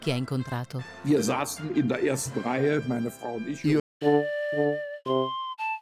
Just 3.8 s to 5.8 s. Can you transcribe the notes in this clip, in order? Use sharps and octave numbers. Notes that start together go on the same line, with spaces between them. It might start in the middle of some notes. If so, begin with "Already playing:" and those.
D3 D5
D3
C3 C6
A5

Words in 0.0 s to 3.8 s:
che ha incontrato. Io